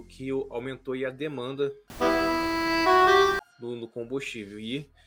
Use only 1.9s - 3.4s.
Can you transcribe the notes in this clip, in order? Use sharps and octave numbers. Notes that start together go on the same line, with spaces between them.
G3 B3 E4
F#4
G4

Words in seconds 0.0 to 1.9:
que aumentou a demanda